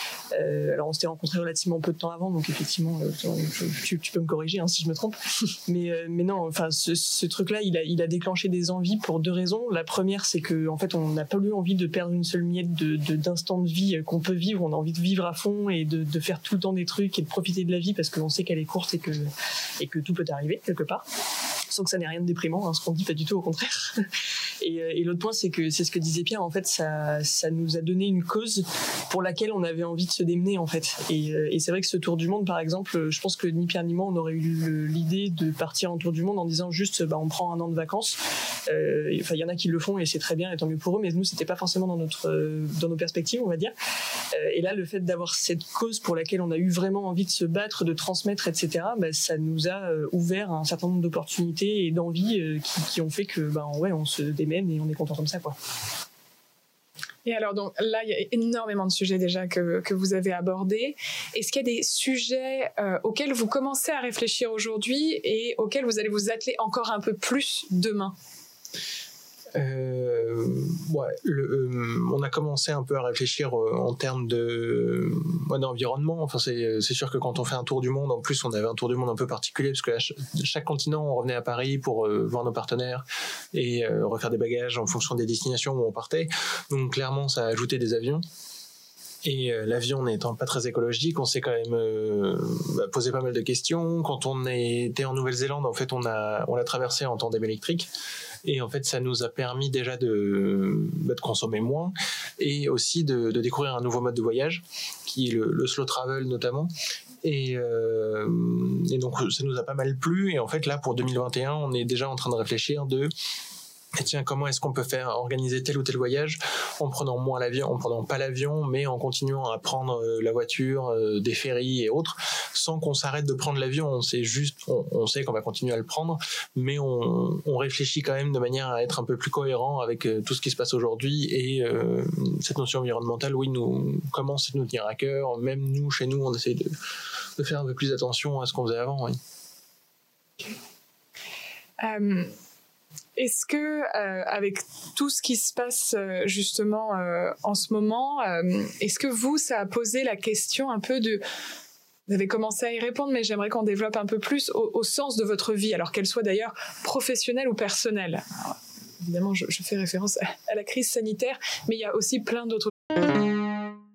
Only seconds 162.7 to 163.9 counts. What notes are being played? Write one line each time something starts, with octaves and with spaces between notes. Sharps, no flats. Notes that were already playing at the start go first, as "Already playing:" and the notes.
D#4
F3
D4
C#3
G#3